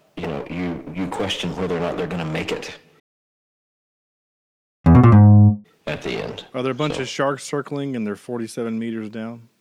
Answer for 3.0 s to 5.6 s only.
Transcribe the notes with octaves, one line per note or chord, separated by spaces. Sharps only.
E2
B2
A#2
G#2